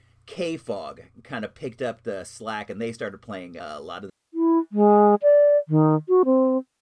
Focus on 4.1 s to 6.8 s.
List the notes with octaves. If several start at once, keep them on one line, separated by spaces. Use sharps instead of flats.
E4
G#3
D5
D#3
F#4
C4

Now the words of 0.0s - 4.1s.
KFOG kind of picked up the slack and they started playing uh, a lot of